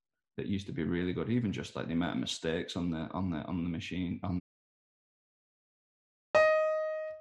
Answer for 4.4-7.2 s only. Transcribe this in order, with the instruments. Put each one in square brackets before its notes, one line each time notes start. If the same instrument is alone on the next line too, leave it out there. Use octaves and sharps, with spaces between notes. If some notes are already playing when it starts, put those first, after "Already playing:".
[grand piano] D#5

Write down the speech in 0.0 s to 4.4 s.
that used to be really good. Even just like the amount of mistakes on the on the on the machine on